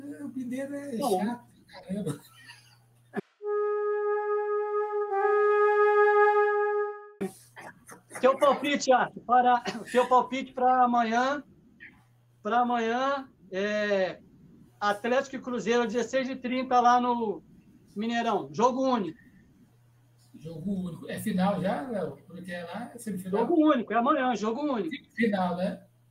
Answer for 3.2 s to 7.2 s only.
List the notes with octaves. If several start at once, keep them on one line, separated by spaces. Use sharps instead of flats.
G#4
G4
G#4